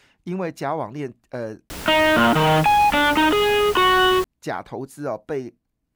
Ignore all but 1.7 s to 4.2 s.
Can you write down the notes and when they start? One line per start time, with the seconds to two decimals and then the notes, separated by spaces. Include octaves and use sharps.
1.88 D#4
2.16 A#2
2.35 D#3
2.66 G#5
2.94 D4
3.17 D#4
3.33 G#4
3.77 F#4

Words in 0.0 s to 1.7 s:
因为假网恋呃